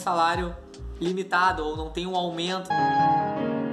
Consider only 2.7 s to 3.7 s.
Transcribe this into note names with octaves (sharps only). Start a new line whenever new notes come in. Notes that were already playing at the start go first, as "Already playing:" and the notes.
Already playing: D#3 G#3 G#5
C#3
D#3
G#3
C#4
A#3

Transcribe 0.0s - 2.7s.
salário limitado ou não tem um aumento,